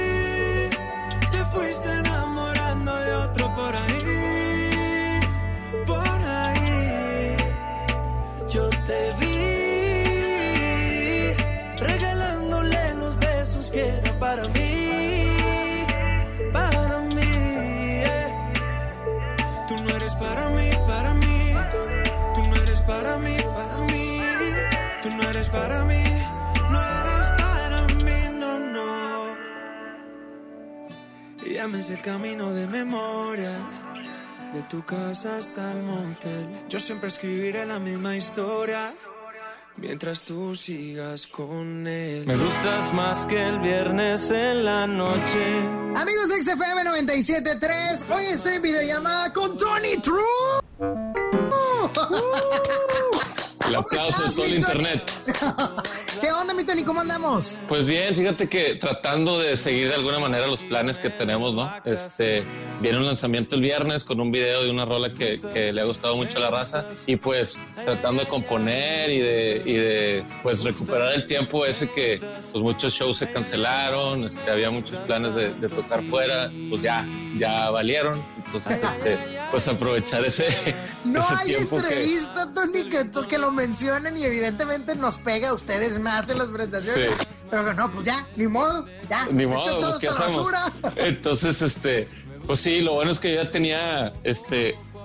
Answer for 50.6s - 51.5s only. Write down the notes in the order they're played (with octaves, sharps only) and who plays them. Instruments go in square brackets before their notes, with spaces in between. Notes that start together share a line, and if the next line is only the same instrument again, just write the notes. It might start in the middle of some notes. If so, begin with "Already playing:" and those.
[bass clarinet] G2
A3
[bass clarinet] G4 [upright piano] A#4 B6
[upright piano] F3 G3 G#3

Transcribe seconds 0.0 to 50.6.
te fuiste enamorando de otro por ahí, Sé el camino de memoria. De tu casa hasta el motel. Yo siempre escribiré la misma historia. Mientras tú sigas con él. Me gustas más que el viernes en la noche. Amigos de XFM 97.3, hoy estoy en videollamada con Tony True.